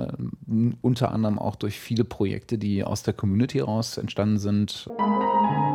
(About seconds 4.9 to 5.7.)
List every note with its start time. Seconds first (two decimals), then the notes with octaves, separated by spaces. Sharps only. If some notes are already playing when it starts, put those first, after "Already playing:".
Already playing: A#3
4.98 G#3 B5
5.16 C4
5.21 A#5
5.33 G#3
5.44 G#5
5.49 D3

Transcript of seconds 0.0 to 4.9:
Äh, unter anderem auch durch viele Projekte, die aus der Community raus entstanden sind.